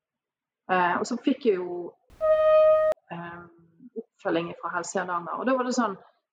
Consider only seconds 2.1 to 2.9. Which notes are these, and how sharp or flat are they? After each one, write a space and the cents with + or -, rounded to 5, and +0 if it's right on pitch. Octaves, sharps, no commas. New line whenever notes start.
D#5 +0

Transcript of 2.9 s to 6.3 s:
eh, oppfølging fra Helse Hardanger. Og da var det sånn